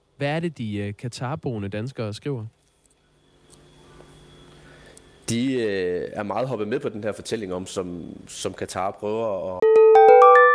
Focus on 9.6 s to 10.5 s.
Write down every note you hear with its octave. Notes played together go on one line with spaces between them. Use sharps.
A4
A4
G5
B4
D6
A6